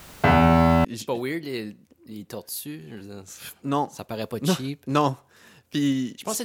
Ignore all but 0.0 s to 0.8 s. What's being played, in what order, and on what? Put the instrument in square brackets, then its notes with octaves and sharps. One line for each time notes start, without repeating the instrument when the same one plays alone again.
[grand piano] E2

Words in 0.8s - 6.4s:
C'est pas weird, les, les tortues? Je veux dire, Non. ça paraît pas Non. cheap. Non. Puis, Je pense que c'est